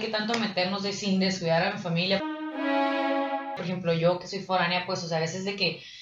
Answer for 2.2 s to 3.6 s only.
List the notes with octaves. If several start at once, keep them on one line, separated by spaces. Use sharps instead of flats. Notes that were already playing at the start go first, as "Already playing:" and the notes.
Already playing: D#4
C#4 E4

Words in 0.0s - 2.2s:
¿Qué tanto meternos de sin descuidar a mi familia?